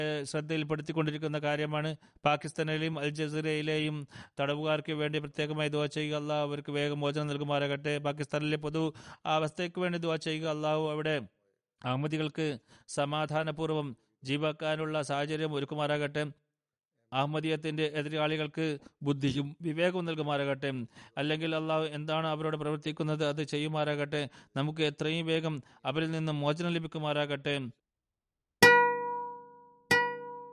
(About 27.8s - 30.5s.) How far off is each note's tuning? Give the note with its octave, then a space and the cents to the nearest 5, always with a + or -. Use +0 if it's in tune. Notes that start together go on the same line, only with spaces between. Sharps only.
B4 -40
B4 -35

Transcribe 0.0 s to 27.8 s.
ശ്രദ്ധയിൽപ്പെടുത്തിക്കൊണ്ടിരിക്കുന്ന കാര്യമാണ്. പാകിസ്ഥാനിലെയും അൽ ജസീറയിലെയും തടവുകാർക്ക് വേണ്ടി പ്രത്യേകമായി ദുവാ ചെയ്യുക. അള്ളാഹു അവർക്ക് വേഗം മോചനം നൽകുമാറാകട്ടെ. പാകിസ്ഥാനിലെ പൊതു അവസ്ഥയ്ക്ക് വേണ്ടി ദുവാ ചെയ്യുക. അള്ളാഹു അവിടെ അഹമ്മദികൾക്ക് സമാധാനപൂർവം ജീവിക്കാനുള്ള സാഹചര്യം ഒരുക്കുമാറാകട്ടെ. അഹമ്മദീയത്തിന്റെ എതിരാളികൾക്ക് ബുദ്ധിയും വിവേകവും നൽകുമാറാകട്ടെ. അല്ലെങ്കിൽ അള്ളാഹു എന്താണ് അവരോട് പ്രവർത്തിക്കുന്നത് അത് ചെയ്യുമാറാകട്ടെ. നമുക്ക് എത്രയും വേഗം അവരിൽ നിന്നും മോചനം ലഭിക്കുമാറാകട്ടെ.